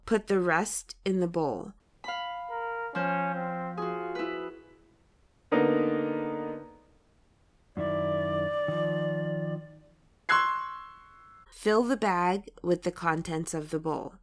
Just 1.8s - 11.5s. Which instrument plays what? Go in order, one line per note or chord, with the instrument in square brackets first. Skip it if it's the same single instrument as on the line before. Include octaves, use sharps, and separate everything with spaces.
[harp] F5 B5
[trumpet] A#4
[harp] F3 C5 [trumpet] C#4
[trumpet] C4
[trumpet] F4 [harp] F#4 G#4
[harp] E4 B4
[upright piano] D3 A#3 B3 D#4
[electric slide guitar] F#2 D#3 E4 [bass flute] D5
[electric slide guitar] D#3 F3
[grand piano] C6 C#6 E6 F#6 G#6 C7